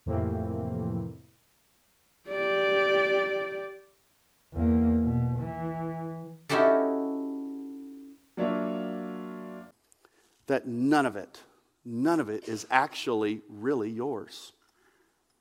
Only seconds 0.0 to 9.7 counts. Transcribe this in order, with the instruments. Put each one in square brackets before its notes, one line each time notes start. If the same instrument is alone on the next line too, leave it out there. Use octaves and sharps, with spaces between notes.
[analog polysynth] F2 A2 C3 E3 A#3 C4
[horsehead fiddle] G4 D5
[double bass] E2 A#3
B2
E3
[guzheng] C#4 D#4 E4 F#4 G4 A4
[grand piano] F#3 A#3 D4 F4 C#5 E5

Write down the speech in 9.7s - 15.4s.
that none of it, none of it is actually really yours.